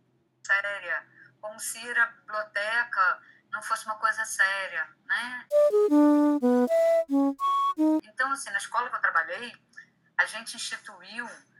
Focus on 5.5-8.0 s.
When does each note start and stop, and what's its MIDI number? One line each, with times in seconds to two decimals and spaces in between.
5.51 5.70 74
5.72 5.89 68
5.90 6.37 62
6.42 6.67 59
6.69 7.00 76
7.10 7.29 61
7.40 7.71 85
7.78 7.97 63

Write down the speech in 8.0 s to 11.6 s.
Então, assim, na escola que eu trabalhei, a gente instituiu